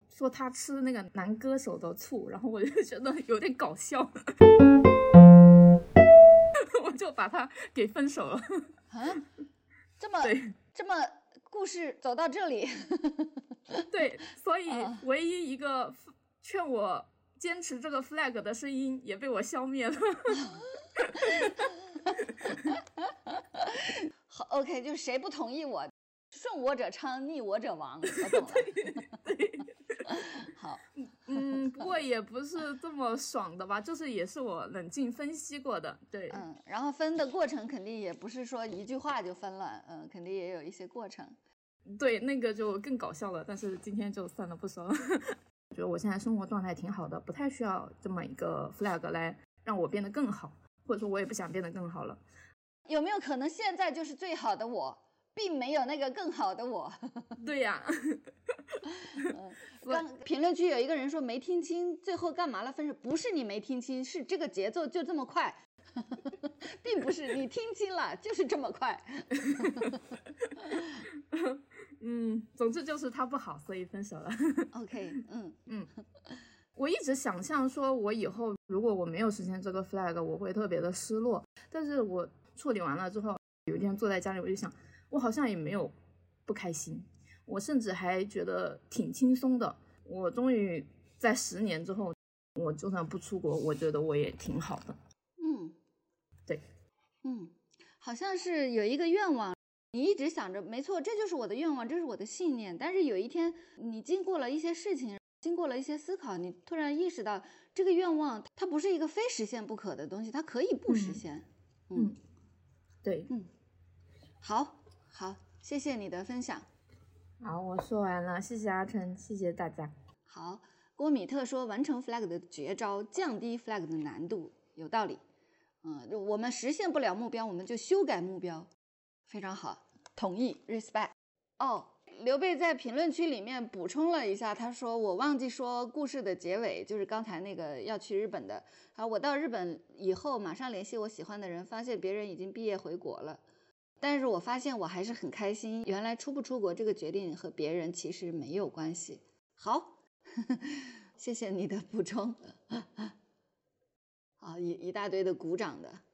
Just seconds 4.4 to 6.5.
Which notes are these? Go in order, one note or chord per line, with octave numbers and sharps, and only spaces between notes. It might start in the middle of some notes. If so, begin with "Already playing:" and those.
A4
C#4
C5
F3
E5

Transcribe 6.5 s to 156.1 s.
我就把他给分手了。啊，这么这么。故事走到这里，对，所以唯一一个劝我 坚持这个 flag 的声音也被我消灭了。好，OK，就是谁不同意我，顺我者昌，逆我者亡，我懂了。好，嗯，不过也不是这么爽的吧，就是也是我冷静分析过的，对，嗯，然后分的过程肯定也不是说一句话就分了，嗯，肯定也有一些过程。对，那个就更搞笑了。但是今天就算了，不说了。我 觉得我现在生活状态挺好的，不太需要这么一个 flag 来让我变得更好，或者说我也不想变得更好了。有没有可能现在就是最好的我，并没有那个更好的我？对呀。刚评论区有一个人说没听清，最后干嘛了？分手不是你没听清，是这个节奏就这么快。并不是你听清了，就是这么快。嗯，总之就是他不好，所以分手了。OK，嗯嗯，我一直想象说，我以后如果我没有实现这个 flag，我会特别的失落。但是我处理完了之后，有一天坐在家里，我就想，我好像也没有不开心，我甚至还觉得挺轻松的。我终于在十年之后，我就算不出国，我觉得我也挺好的。嗯，对，嗯，好像是有一个愿望。你一直想着，没错，这就是我的愿望，这是我的信念。但是有一天，你经过了一些事情，经过了一些思考，你突然意识到，这个愿望它不是一个非实现不可的东西，它可以不实现。嗯，对，嗯，好，好，谢谢你的分享。好，我说完了，谢谢阿成，谢谢大家。好，郭米特说，完成 flag 的绝招，降低 flag 的难度，有道理。嗯，我们实现不了目标，我们就修改目标。非常好，同意，respect。哦，刘备在评论区里面补充了一下，他说我忘记说故事的结尾，就是刚才那个要去日本的。啊，我到日本以后马上联系我喜欢的人，发现别人已经毕业回国了，但是我发现我还是很开心。原来出不出国这个决定和别人其实没有关系。好，谢谢你的补充。好，一一大堆的鼓掌的。